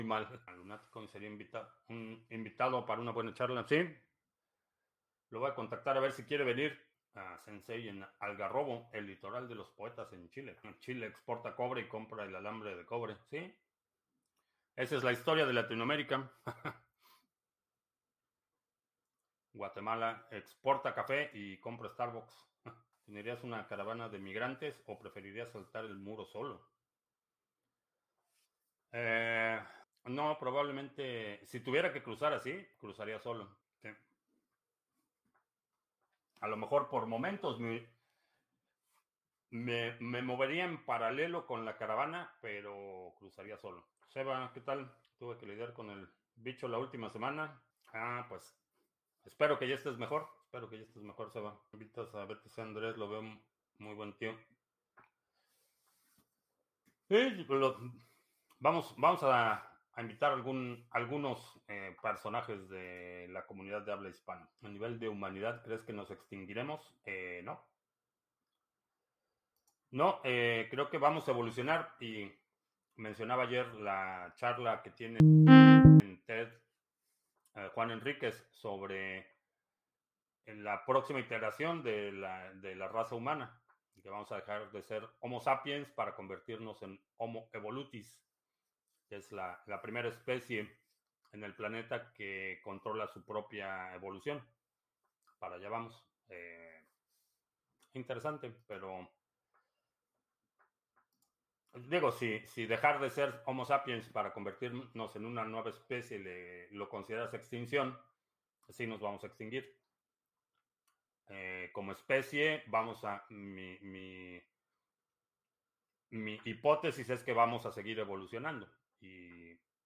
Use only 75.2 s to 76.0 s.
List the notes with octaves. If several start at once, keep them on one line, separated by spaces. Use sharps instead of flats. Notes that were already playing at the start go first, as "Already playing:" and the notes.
Already playing: D#3
C4
D#3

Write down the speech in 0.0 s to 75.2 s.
mal. Lunático sería invita, un invitado para una buena charla. Sí, lo voy a contactar a ver si quiere venir a Sensei en Algarrobo, el litoral de los poetas en Chile. Chile exporta cobre y compra el alambre de cobre. Sí, esa es la historia de Latinoamérica. Guatemala exporta café y compra Starbucks. ¿Tendrías una caravana de migrantes o preferirías saltar el muro solo? Eh, no, probablemente, si tuviera que cruzar así, cruzaría solo. A lo mejor por momentos me, me, me, movería en paralelo con la caravana, pero cruzaría solo. Seba, ¿qué tal? Tuve que lidiar con el bicho la última semana. Ah, pues espero que ya estés mejor. Espero que ya estés mejor, Seba. Invitas a BTC Andrés, lo veo muy buen tío. Vamos, vamos a, a invitar algún, algunos eh, personajes de la comunidad de habla hispana. A nivel de humanidad, ¿crees que nos extinguiremos? Eh, no. No, eh, creo que vamos a evolucionar y mencionaba ayer la charla que tiene